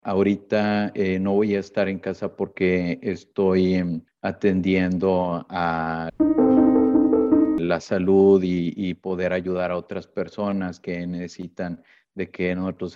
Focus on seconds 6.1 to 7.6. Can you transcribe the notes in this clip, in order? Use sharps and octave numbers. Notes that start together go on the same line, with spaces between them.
D#4
C4 A4
D#4
A4
D#4
A4
D#4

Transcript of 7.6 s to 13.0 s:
la salud y, poder ayudar a otras personas que necesitan de que nosotros